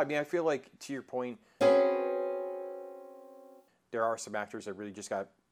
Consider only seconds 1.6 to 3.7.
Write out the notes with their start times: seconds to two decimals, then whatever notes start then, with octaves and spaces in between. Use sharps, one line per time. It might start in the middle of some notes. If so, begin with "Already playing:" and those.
1.61 C4 C#4 F#4 G#4 B4 C#5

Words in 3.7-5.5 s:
there are some actors that really just got